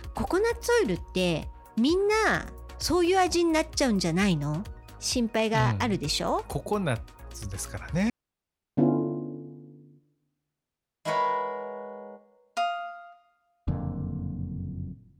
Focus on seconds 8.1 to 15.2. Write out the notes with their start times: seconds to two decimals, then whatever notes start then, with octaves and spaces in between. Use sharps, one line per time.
8.77 D3 B3 C#4 E4 F4
11.05 G#3 E4 F#4 A#4 B4 C#5
12.57 F5 D#6
13.68 F#1 F2 A#2 D3